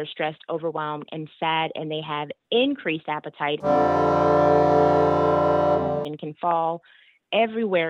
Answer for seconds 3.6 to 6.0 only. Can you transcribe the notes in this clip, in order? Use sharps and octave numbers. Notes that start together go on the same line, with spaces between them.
F2 D3 G3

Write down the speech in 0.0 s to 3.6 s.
stressed, overwhelmed, and sad, and they have increased appetite